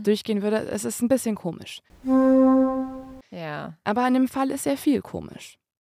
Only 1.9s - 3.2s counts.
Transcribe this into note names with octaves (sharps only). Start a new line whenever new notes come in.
C4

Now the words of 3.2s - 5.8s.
Ja. Aber in dem Fall ist sehr viel komisch.